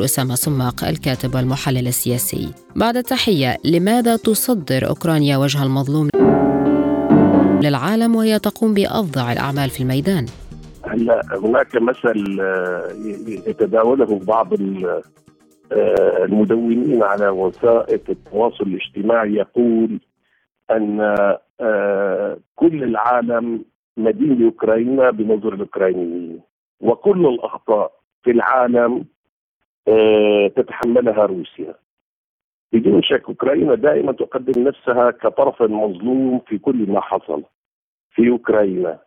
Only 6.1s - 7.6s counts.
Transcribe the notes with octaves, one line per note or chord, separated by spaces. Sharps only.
G4
D2 C#3 F#3 D4 F#4
D4
G1 G2 D3 F#3 D4 F#4
C#4
D4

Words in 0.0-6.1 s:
أسامة صماق الكاتب والمحلل السياسي بعد التحية لماذا تصدر أوكرانيا وجه المظلوم